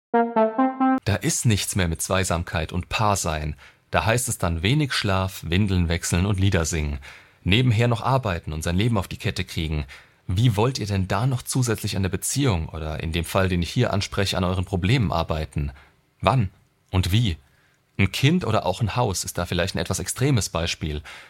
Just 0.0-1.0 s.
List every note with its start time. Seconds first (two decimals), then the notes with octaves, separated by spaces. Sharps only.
0.14 A#3
0.36 A3
0.58 C4
0.80 C4